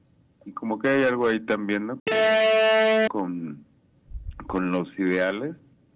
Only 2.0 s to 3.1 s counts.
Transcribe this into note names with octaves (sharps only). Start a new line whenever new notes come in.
A4 E5